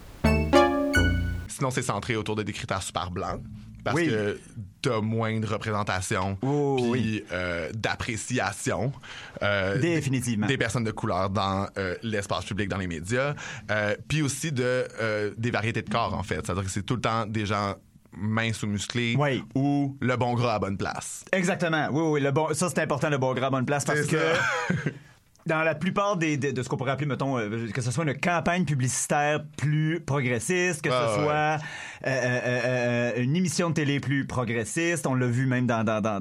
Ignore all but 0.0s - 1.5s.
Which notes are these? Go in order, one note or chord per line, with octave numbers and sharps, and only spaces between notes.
D#2 A3 C#7 E7
C#4 F4 D5 G#5
A#1 F2 F#6 C#7